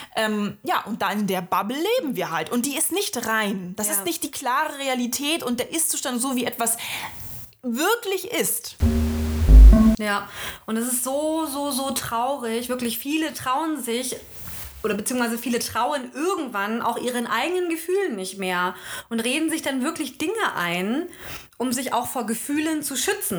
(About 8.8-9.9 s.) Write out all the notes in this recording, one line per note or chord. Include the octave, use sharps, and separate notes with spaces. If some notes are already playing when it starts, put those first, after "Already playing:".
D#2
G#1
A3